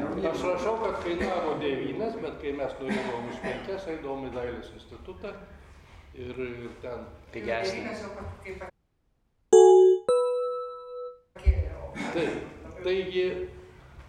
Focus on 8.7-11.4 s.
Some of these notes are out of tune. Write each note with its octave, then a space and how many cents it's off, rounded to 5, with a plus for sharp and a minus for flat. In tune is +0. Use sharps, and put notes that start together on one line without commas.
F#4 +10 A4 +0 G#5 -15
B4 +0 E6 -10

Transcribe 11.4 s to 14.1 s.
Taip, taigi e,